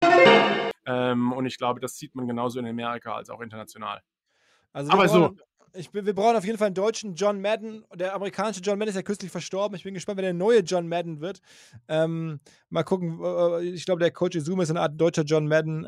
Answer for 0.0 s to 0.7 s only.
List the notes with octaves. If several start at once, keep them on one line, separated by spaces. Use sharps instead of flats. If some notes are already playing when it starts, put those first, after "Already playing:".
E4
F4
C5
G3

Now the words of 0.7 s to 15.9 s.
Ähm, und ich glaube, das sieht man genauso in Amerika als auch international. Also aber so, ich, wir brauchen auf jeden Fall einen deutschen John Madden. Der amerikanische John Madden ist ja kürzlich verstorben. Ich bin gespannt, wer der neue John Madden wird. Ähm, mal gucken. Äh, ich glaube, der Coach Izuma ist eine Art deutscher John Madden.